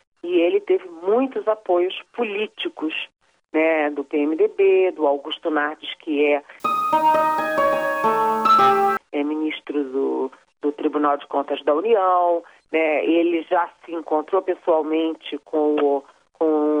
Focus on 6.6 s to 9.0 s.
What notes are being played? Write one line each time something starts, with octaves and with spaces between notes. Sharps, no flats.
D#6
D#4
D#5
G#5
C#5
G#5
A3
E6
G4